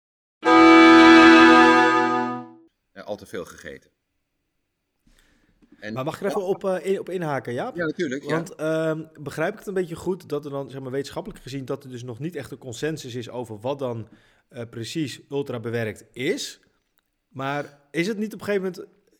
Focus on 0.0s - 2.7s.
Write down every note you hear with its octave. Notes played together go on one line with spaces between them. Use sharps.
B2 B3 E4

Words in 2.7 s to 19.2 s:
uh, al te veel gegeten. En, maar mag ik er even op, uh, in, op inhaken, Jaap? Ja, natuurlijk. Want. Uh, begrijp ik het een beetje goed dat er dan, zeg maar, wetenschappelijk gezien, dat er dus nog niet echt een consensus is over wat dan uh, precies ultra bewerkt is. Maar is het niet op een gegeven moment